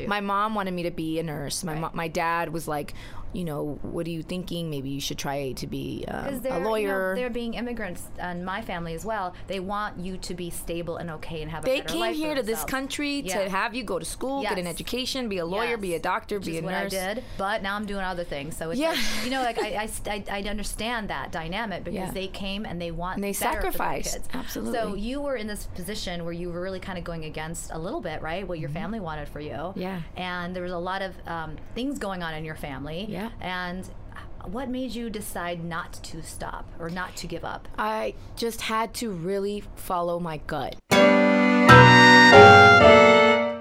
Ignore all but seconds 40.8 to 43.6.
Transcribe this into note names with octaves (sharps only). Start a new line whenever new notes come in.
G3 B3 D4 C#5
B2 F#3 B4 A#5 E6 G6
G2 A#2 G#4 C#5 F5 G5
A#3 A4 D5 E5 F#5